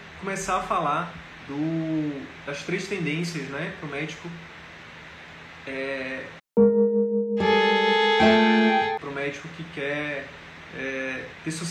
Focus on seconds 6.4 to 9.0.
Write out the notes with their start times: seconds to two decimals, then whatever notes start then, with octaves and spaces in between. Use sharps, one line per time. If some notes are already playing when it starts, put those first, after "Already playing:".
6.57 G#3 A#4
7.40 G3 G#4 A4
8.20 A3 F4 E5 G5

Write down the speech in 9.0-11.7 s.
médico que quer é, ter,